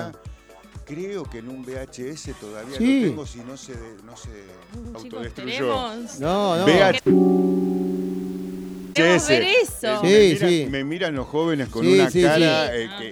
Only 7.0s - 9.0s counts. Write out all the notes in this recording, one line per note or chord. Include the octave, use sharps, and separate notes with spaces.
F#3 C#4 D4 E4 F#4 G4